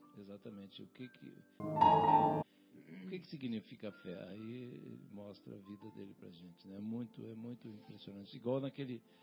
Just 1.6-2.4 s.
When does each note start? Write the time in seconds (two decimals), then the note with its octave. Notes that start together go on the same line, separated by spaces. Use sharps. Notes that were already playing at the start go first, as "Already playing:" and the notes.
Already playing: G#2 D#3 C6
1.76 A5
1.81 D#3 G#5 A#5
2.04 A#5
2.08 G5 A5
2.21 D#3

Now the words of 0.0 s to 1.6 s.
Exatamente. O que que